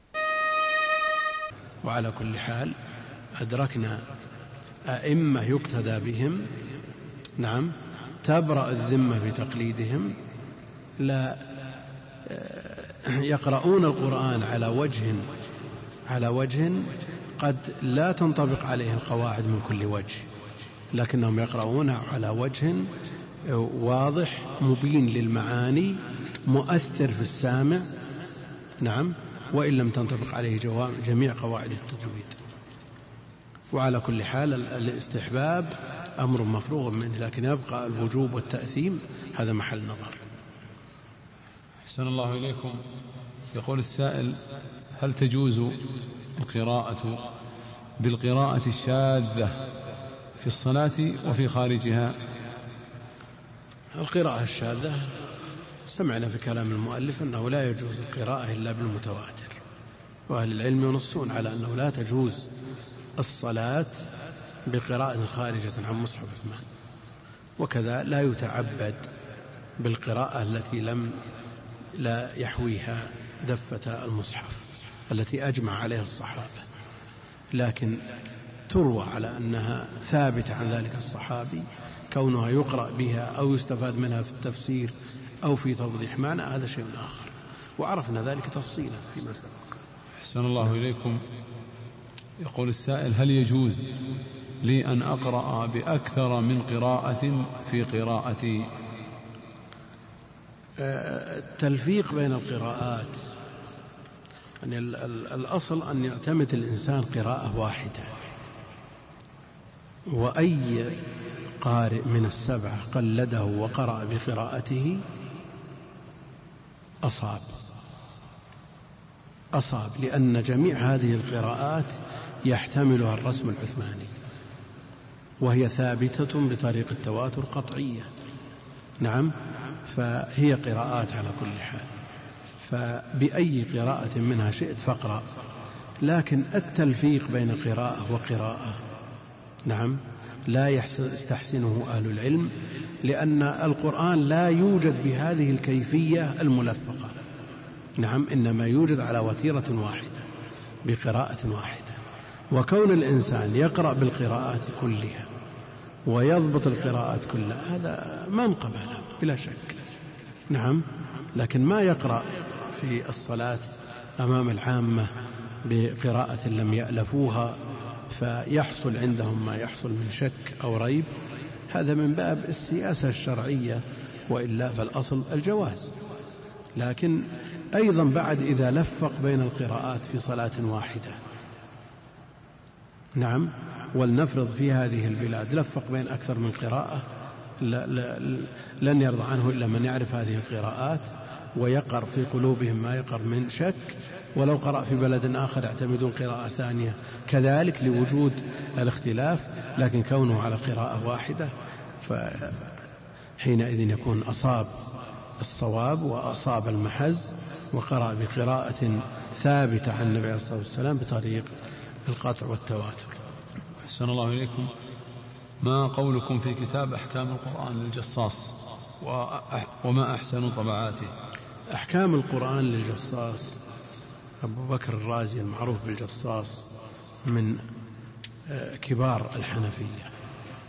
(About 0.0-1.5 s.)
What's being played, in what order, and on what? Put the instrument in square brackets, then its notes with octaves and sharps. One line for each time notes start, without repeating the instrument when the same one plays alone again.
[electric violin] D#5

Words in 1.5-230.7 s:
وعلى كل حال أدركنا أئمة يقتدى بهم. نعم. تبرأ الذمة بتقليدهم. لا آه، يقرؤون القرآن على وجه على وجه قد لا تنطبق عليه القواعد من كل وجه لكنهم يقرؤون على وجه واضح مبين للمعاني مؤثر في السامع. نعم. وإن لم تنطبق عليه جميع قواعد التجويد وعلى كل حال الاستحباب أمر مفروغ منه لكن يبقى الوجوب والتأثيم هذا محل نظر. أحسن الله إليكم. يقول السائل هل تجوز القراءة بالقراءة الشاذة في الصلاة وفي خارجها؟ القراءة الشاذة. سمعنا في كلام المؤلف أنه لا يجوز القراءة إلا بالمتواتر وأهل العلم ينصون على أنه لا تجوز الصلاة بقراءة خارجة عن مصحف عثمان. وكذا لا يتعبد بالقراءة التي لم لا يحويها دفة المصحف التي أجمع عليها الصحابة. لكن تروى على أنها ثابتة عن ذلك الصحابي كونها يقرأ بها أو يستفاد منها في التفسير أو في توضيح معنى هذا شيء آخر. وعرفنا ذلك تفصيلا فيما سبق. أحسن الله إليكم. يقول السائل هل يجوز لي أن أقرأ بأكثر من قراءة في قراءتي التلفيق بين القراءات. يعني الأصل أن يعتمد الإنسان قراءة واحدة. وأي قارئ من السبعة قلده وقرأ بقراءته أصاب. أصاب لأن جميع هذه القراءات يحتملها الرسم العثماني وهي ثابتة بطريق التواتر قطعية. نعم فهي قراءات على كل حال. فبأي قراءة منها شئت فاقرأ لكن التلفيق بين قراءة وقراءة. نعم. لا يستحسنه أهل العلم لأن القرآن لا يوجد بهذه الكيفية الملفقة. نعم إنما يوجد على وتيرة واحدة بقراءة واحدة. وكون الإنسان يقرأ بالقراءات كلها ويضبط القراءات كلها هذا منقبة له بلا شك. نعم لكن ما يقرأ في الصلاة أمام العامة بقراءة لم يألفوها فيحصل عندهم ما يحصل من شك أو ريب. هذا من باب السياسة الشرعية وإلا فالأصل الجواز. لكن أيضا بعد إذا لفق بين القراءات في صلاة واحدة. نعم ولنفرض في هذه البلاد لفق بين أكثر من قراءة لن يرضى عنه إلا من يعرف هذه القراءات. ويقر في قلوبهم ما يقر من شك. ولو قرأ في بلد آخر يعتمدون قراءة ثانية. كذلك لوجود الاختلاف لكن كونه على قراءة واحدة فحينئذ يكون أصاب الصواب وأصاب المحز وقرأ بقراءة ثابتة عن النبي عليه الصلاة والسلام بطريق القطع والتواتر. أحسن الله إليكم. ما قولكم في كتاب أحكام القرآن للجصاص؟ وما أحسن طبعاته؟ أحكام القرآن للجصاص أبو بكر الرازي المعروف بالجصاص من آه، كبار الحنفية